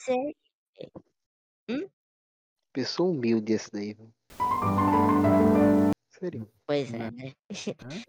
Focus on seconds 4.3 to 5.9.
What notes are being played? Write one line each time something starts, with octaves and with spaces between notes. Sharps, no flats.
B5
C6
G2 D6
D4 C6
A5
A3 B5
D4 C6
G2 E5
A3
D4 D5